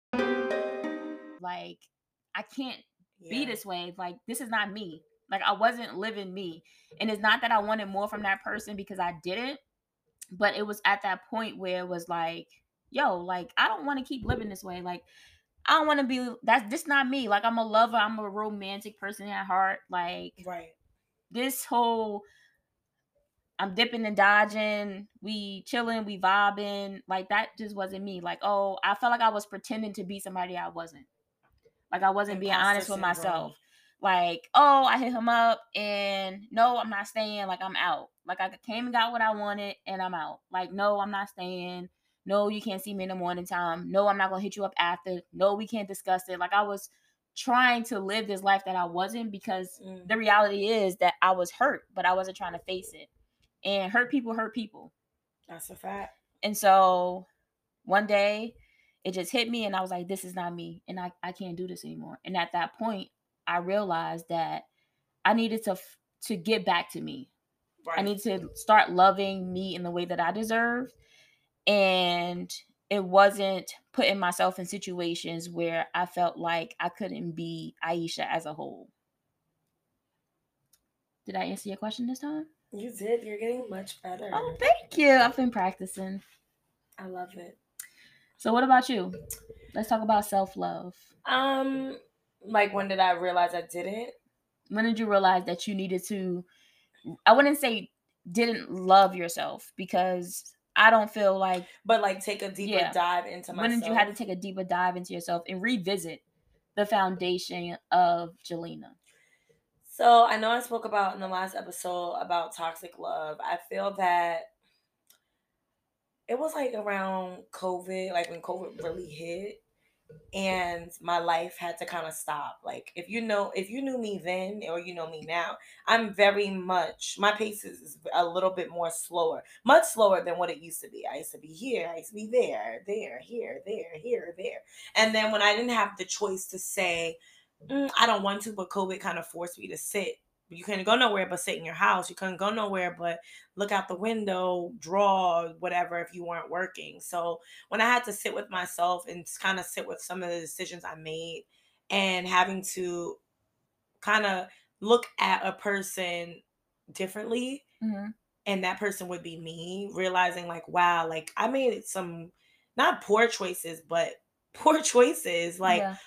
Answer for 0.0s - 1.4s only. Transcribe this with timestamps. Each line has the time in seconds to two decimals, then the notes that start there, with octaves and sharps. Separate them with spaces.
0.13 B3
0.18 C4 G4
0.50 D#5
0.84 D#4